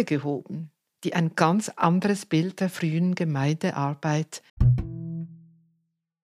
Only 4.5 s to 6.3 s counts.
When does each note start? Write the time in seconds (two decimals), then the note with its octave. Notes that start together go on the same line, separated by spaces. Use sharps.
4.60 B2
4.78 E3